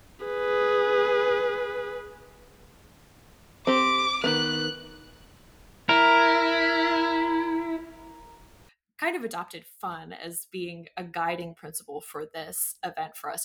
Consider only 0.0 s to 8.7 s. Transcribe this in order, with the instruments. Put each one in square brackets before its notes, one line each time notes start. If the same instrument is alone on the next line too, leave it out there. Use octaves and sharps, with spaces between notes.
[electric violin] G#4 B4
[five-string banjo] C4 G4 [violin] D6
[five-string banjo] D#3 B3 [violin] F#6
[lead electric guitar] E4 [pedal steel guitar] A#4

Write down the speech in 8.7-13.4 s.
kind of adopted fun as being a guiding principle for this event for us.